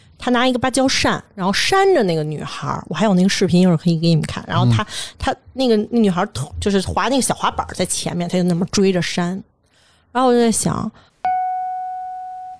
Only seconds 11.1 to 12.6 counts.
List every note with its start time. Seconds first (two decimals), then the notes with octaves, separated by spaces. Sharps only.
11.25 F#5